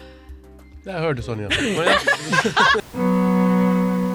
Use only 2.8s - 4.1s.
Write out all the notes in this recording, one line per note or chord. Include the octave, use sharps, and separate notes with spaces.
F#3 B3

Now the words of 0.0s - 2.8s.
Där hörde Sonja.